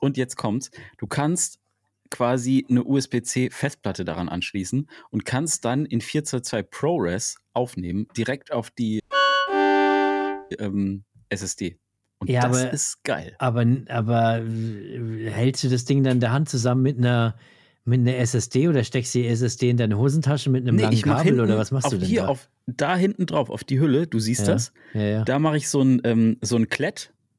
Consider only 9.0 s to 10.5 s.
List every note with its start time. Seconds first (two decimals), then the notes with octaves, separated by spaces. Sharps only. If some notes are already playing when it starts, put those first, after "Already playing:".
9.13 C#5 F#6
9.50 D4 G4